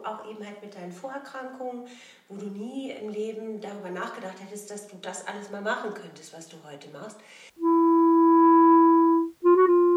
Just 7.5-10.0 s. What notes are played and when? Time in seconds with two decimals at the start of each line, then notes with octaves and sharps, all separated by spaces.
7.59 E4
9.45 F4
9.56 F#4
9.68 F4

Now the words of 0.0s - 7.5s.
auch eben halt mit deinen Vorerkrankungen, wo du nie im Leben darüber nachgedacht hättest, dass du das alles mal machen könntest, was du heute machst.